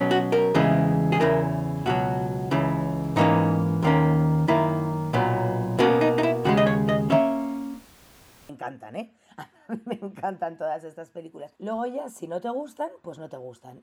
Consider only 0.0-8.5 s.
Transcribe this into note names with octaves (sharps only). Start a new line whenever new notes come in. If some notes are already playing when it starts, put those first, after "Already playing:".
Already playing: B2 F#3 C#4
F#4
A#4
E2 C#3 E3 G#3
G#4
E2 C#3 E3 A#4
C#2 B2 F#3 F#4
C#2 C#3 E3
G#2 E3 A#3 C#4 D#4
D#2 D#3 A#3 C#4
F#2 D#3 A#3 E4
B1 A#2 F#3 B3
B2 A#3 C#4 F#4
D#4
D#4
E4
D#2 C#3 G#3 F#4
D#5
C#5
D#5
D#3 A#3 C#4 E5